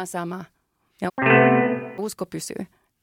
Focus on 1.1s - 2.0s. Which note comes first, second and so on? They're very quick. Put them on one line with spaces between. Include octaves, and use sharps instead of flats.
C4 C3 A3 B3